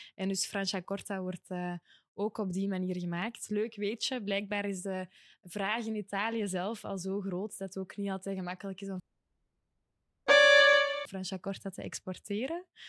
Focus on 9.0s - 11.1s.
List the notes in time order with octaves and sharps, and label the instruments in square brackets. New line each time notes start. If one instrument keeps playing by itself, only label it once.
[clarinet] C#5 [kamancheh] D5